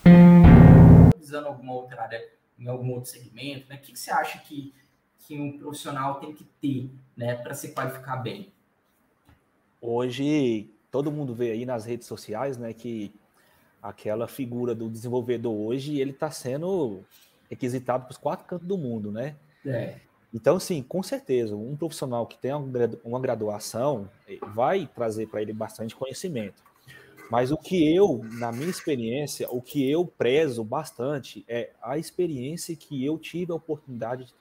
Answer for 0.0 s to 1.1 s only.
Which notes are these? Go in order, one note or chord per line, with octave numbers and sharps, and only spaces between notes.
F3
D1 E2 C3 A#3